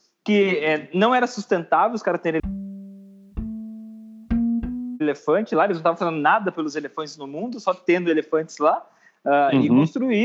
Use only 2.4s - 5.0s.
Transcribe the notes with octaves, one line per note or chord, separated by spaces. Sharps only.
G3
A3
A#3
B3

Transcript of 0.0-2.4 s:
que é, não era sustentável os caras terem